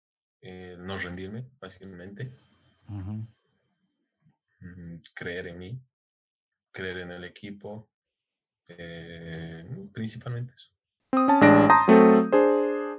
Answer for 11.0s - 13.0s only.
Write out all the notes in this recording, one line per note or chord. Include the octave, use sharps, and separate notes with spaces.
C4 D#6
C#4 A5
A1 G#3 D4 A#6 D7
A5 A#5 C6 D#6 G6 A#6
F#3 A3 C4 A4
D4 G#4 C5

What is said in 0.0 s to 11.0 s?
eh, no rendirme fácilmente, mm, creer en mí, creer en el equipo, Eh, principalmente eso,